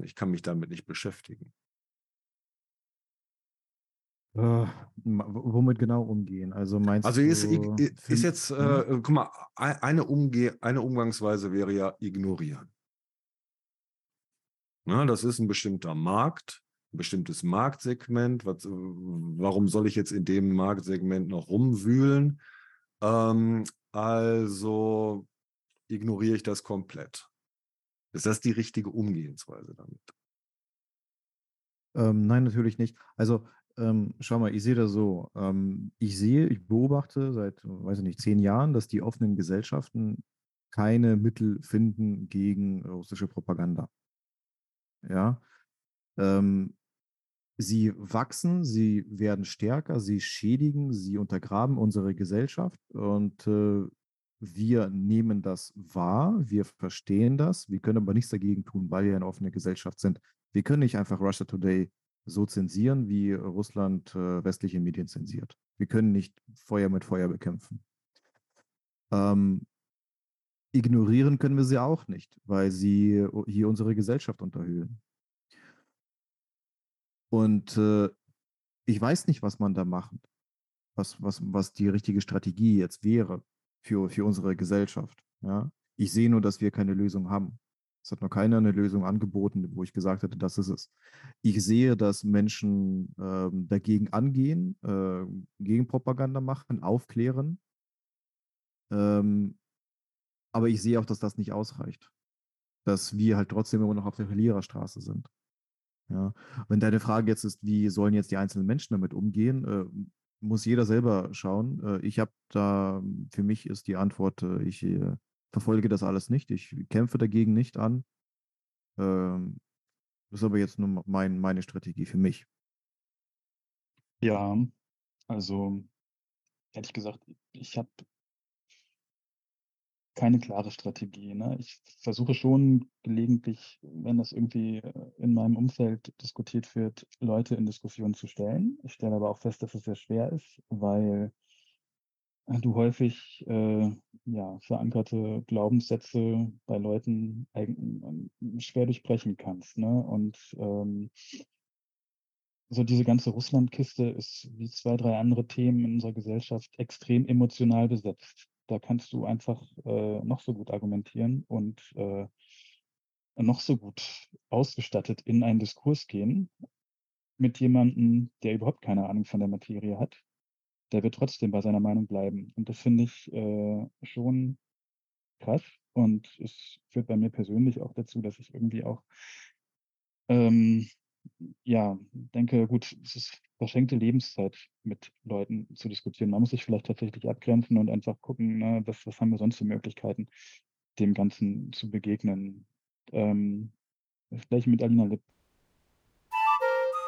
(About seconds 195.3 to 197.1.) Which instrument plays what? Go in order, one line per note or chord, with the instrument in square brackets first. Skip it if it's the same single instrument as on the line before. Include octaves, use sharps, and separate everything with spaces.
[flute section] A5 B5
[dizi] D6
[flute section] A#4 [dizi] C5
[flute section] D#6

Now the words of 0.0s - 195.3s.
Ich kann mich damit nicht beschäftigen. Äh, womit genau umgehen? Also meinst also du? Also ist, ist, jetzt, äh, hm? guck mal, eine, Umge eine Umgangsweise wäre ja ignorieren. Na, das ist ein bestimmter Markt, ein bestimmtes Marktsegment. Was, warum soll ich jetzt in dem Marktsegment noch rumwühlen? Ähm, also ignoriere ich das komplett. Ist das die richtige Umgehensweise damit? Ähm, nein, natürlich nicht. Also ähm, schau mal, ich sehe das so. Ähm, ich sehe, ich beobachte seit, weiß ich nicht, zehn Jahren, dass die offenen Gesellschaften keine Mittel finden gegen russische Propaganda. Ja. Ähm, sie wachsen, sie werden stärker, sie schädigen, sie untergraben unsere Gesellschaft und äh, wir nehmen das wahr, wir verstehen das, wir können aber nichts dagegen tun, weil wir eine offene Gesellschaft sind. Wir können nicht einfach Russia Today so zensieren, wie Russland äh, westliche Medien zensiert. Wir können nicht Feuer mit Feuer bekämpfen. Ähm, ignorieren können wir sie auch nicht, weil sie hier unsere Gesellschaft unterhöhlen. Und äh, ich weiß nicht, was man da macht, was, was, was die richtige Strategie jetzt wäre für, für unsere Gesellschaft. Ja? Ich sehe nur, dass wir keine Lösung haben. Es hat noch keiner eine Lösung angeboten, wo ich gesagt hätte, das ist es. Ich sehe, dass Menschen ähm, dagegen angehen, äh, gegen Propaganda machen, aufklären. Ähm, aber ich sehe auch, dass das nicht ausreicht. Dass wir halt trotzdem immer noch auf der Verliererstraße sind. Ja. Wenn deine Frage jetzt ist, wie sollen jetzt die einzelnen Menschen damit umgehen, äh, muss jeder selber schauen. Äh, ich habe da, für mich ist die Antwort, äh, ich äh, verfolge das alles nicht. Ich kämpfe dagegen nicht an. Ähm, das ist aber jetzt nur mein, meine Strategie für mich. Ja, also ehrlich gesagt, ich habe keine klare Strategie. Ne? Ich versuche schon gelegentlich, wenn das irgendwie in meinem Umfeld diskutiert wird, Leute in Diskussion zu stellen. Ich stelle aber auch fest, dass es sehr schwer ist, weil du häufig äh, ja, verankerte Glaubenssätze bei Leuten schwer durchbrechen kannst. Ne? Und ähm, so diese ganze Russlandkiste ist wie zwei, drei andere Themen in unserer Gesellschaft extrem emotional besetzt. Da kannst du einfach äh, noch so gut argumentieren und äh, noch so gut ausgestattet in einen Diskurs gehen mit jemandem, der überhaupt keine Ahnung von der Materie hat der wird trotzdem bei seiner Meinung bleiben. Und das finde ich äh, schon krass. Und es führt bei mir persönlich auch dazu, dass ich irgendwie auch ähm, ja, denke, gut, es ist verschenkte Lebenszeit, mit Leuten zu diskutieren. Man muss sich vielleicht tatsächlich abgrenzen und einfach gucken, ne, was, was haben wir sonst für Möglichkeiten, dem Ganzen zu begegnen. Ähm, das gleiche mit Alina Lipp.